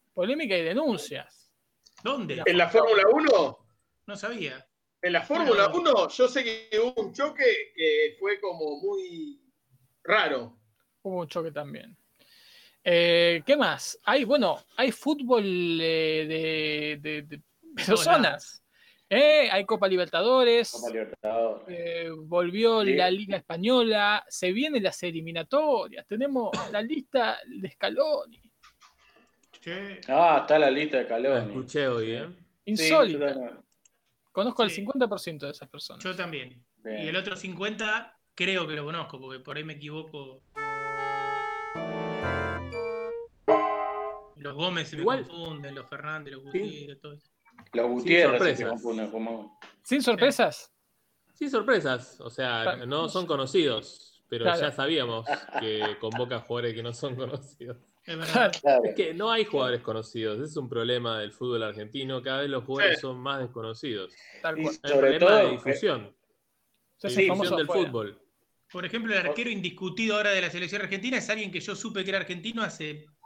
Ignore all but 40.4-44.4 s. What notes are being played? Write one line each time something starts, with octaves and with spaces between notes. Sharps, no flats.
C#3 A4 A5
G#4
D#3 E3 F#3 A3 E4 D5
F2 C3 E4 C5 F5 B5
A3 A#4 D7
G#4 D#5 E5 F#5 G5 C6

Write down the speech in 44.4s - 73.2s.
Los Gómez se me confunden, los Fernández, los Gutiérrez, todo eso. Los Gutiérrez se sorpresas. confunden como... Sin sorpresas. Sí, sorpresas. O sea, no son conocidos, pero Claro. ya sabíamos que convoca jugadores que no son conocidos. Es verdad. Claro. Es que no hay jugadores conocidos. Ese es un problema del fútbol argentino. Cada vez los jugadores Sí. son más desconocidos. Tal Y cual. Hay un sobre problema todo, de difusión. Sí, hacen difusión del afuera. fútbol. Por ejemplo, el arquero indiscutido ahora de la selección argentina es alguien que yo supe que era argentino hace